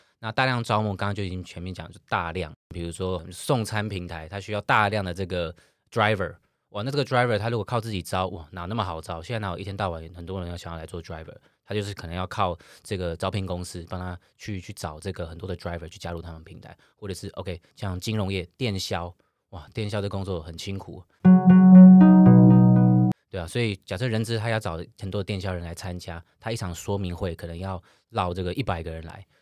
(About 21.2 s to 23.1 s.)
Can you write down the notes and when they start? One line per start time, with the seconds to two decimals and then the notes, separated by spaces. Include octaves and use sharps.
21.25 F#3
21.49 F#3
21.75 F#3
22.01 D#4
22.26 B2
22.50 D#4
22.76 B3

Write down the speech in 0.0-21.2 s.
那大量招募，刚刚就已经全面讲，就大量，比如说送餐平台，它需要大量的这个 driver。哇，那这个 driver 他如果靠自己招，哇，哪那么好招？现在哪有一天到晚很多人要想要来做 driver，他就是可能要靠这个招聘公司帮他去去找这个很多的 driver 去加入他们平台，或者是 OK 像金融业电销，哇，电销的工作很辛苦，